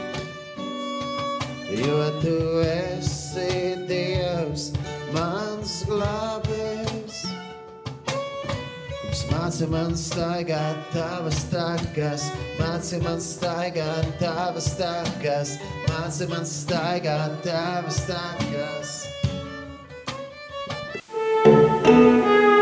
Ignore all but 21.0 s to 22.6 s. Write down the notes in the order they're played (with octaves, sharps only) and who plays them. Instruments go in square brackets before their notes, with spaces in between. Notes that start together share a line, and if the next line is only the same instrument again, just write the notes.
[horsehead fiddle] A4
[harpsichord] D2
[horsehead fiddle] B3 [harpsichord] D#4 A4
[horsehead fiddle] G#4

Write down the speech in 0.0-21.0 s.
Jo tu esi Dievs, mans glābējs. Māci man staigāt tavas takas, māci man staigāt tavas takas, māci man staigāt tavas takas.